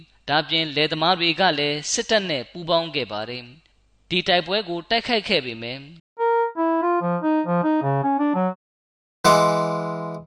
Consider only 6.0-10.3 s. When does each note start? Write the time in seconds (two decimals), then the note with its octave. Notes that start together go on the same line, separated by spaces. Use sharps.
6.19 A#4
6.57 E4
6.82 F4
7.01 F3
7.22 D#4
7.47 F3
7.63 D#4
7.82 C#3
8.03 C#4
8.19 D4
8.35 F#3
9.25 E3 G#3 E5 F#5 C6 D6